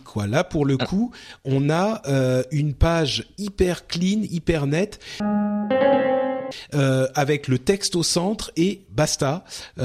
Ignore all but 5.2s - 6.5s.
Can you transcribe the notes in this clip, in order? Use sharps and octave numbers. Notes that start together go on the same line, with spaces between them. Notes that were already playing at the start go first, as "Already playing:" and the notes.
Already playing: G#3
C4
C#4
C4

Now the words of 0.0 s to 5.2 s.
Quoi. Là, pour le ah. coup, on a euh, une page hyper clean, hyper nette,